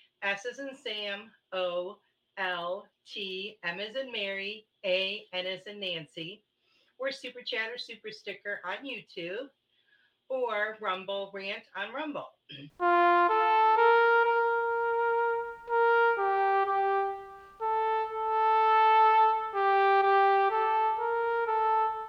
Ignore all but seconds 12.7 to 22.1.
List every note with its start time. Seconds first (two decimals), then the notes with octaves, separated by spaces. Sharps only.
12.81 F4
13.29 A4
13.77 A#4
14.25 A#4
15.70 A#4
16.18 G4
16.66 G4
17.62 A4
18.10 A4
19.55 G4
20.03 G4
20.51 A4
20.99 A#4
21.47 A4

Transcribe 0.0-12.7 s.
S as in Sam O L T M is in Mary A N as in Nancy, or Super Chat or Super Sticker on YouTube, or Rumble Rant on Rumble.